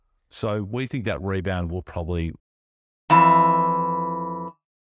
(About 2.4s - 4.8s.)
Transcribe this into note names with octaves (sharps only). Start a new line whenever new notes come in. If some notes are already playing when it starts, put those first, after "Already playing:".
F2 E3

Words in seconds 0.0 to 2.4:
So we think that rebound will probably